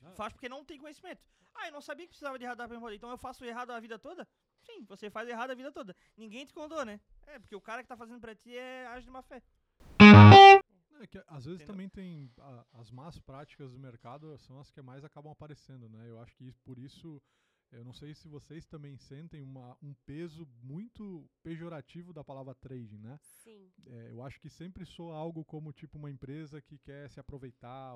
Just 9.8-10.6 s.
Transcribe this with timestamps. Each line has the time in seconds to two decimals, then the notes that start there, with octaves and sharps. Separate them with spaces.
10.01 G#3
10.13 G#2
10.32 G4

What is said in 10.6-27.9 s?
É que às vezes Entendeu? também tem a- as más práticas do mercado são as que mais acabam aparecendo, né? Eu acho que por isso Eu não sei se vocês também sentem uma, um peso muito pejorativo da palavra trading, né? Sim. É, eu acho que sempre soa algo como tipo uma empresa que quer se aproveitar